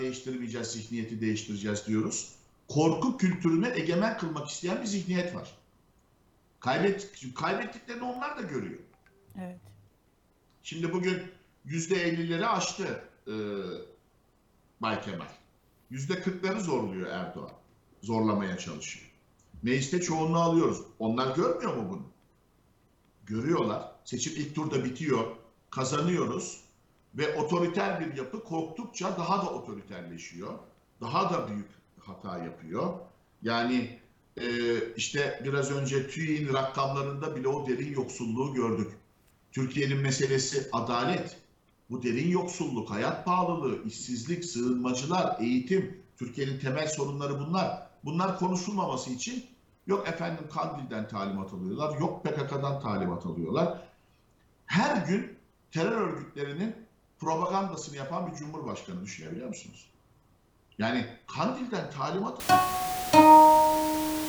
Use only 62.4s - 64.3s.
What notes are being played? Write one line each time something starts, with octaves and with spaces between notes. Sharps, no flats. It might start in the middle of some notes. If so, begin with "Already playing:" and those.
F#4
D#4